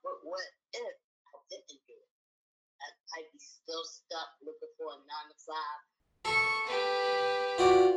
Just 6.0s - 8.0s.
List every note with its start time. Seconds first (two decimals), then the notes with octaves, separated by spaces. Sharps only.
6.25 A4 C#6
6.66 G4 B4
7.58 F4 F#4 D5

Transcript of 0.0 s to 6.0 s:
What, what if I didn't do it? I- I'd be still stuck looking for a nine to five,